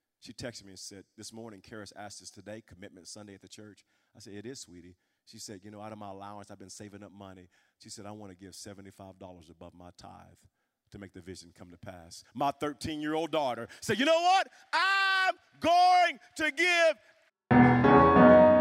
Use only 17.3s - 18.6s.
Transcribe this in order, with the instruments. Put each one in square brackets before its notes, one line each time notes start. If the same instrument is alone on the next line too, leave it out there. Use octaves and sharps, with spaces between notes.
[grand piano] E1 [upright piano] B3
[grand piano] E2 C#3 [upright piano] C#4
[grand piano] F#2 [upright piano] B3 D#4